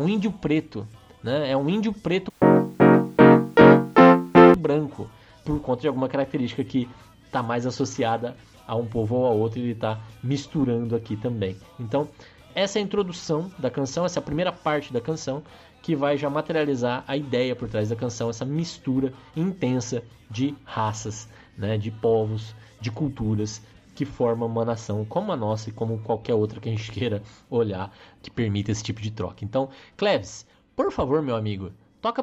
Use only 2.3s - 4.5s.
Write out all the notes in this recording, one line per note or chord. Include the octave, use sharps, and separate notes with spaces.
C#3 F#3 A#3 D#4 A#4
C#3 F#3 A#3 D#4 A#4
C#3 F#3 A#3 D#4 A#4
C#3 F#3 A#3 D#4 A#4
F3 C4 F4 A4
F3 C4 F4 A4